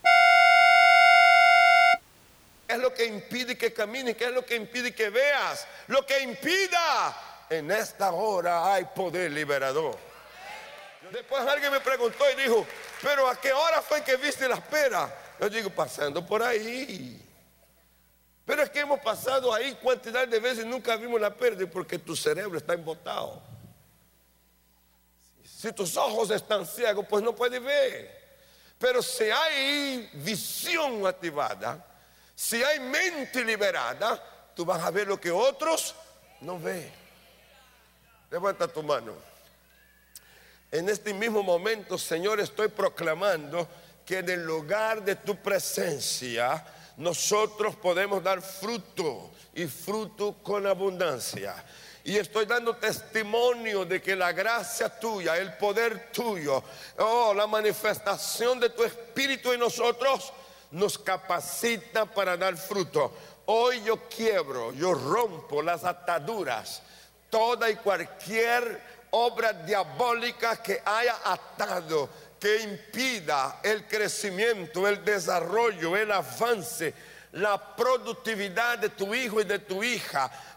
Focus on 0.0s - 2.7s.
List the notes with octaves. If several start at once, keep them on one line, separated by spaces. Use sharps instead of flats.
F5 F#5